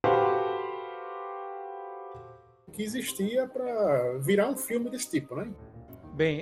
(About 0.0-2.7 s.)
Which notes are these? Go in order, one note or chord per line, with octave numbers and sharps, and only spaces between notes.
F#4 G4 A4 B4 C5 F5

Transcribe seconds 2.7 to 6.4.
que existia para virar um filme desse tipo, né? Bem,